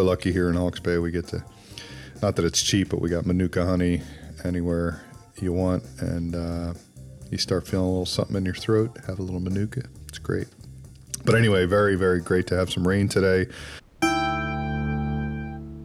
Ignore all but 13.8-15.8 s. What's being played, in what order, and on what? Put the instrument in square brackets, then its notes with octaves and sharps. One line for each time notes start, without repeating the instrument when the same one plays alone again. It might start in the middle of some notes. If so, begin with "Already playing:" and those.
[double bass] D2 [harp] E4 [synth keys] G5